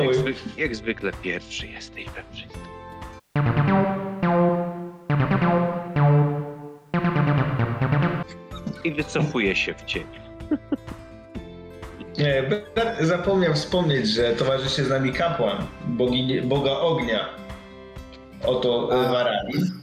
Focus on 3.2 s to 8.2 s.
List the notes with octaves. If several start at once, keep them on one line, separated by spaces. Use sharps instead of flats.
D3
A#2
D3
G3
F3
D3
C3
G3
F3
D3
F3
F3
D3
D3
C3
A#2
C3
D3
F3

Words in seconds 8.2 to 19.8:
I wycofuję się w cień. Nie, zapomniał wspomnieć, że towarzyszy z nami kapłan, bogini, boga ognia. Oto A. A. Varadin,